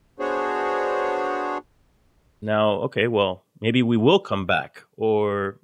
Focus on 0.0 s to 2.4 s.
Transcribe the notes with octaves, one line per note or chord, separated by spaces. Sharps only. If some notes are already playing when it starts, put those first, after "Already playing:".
B3 D4 F#4 G#4 C5 C#5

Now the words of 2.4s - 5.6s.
now okay? Well, maybe we will come back, or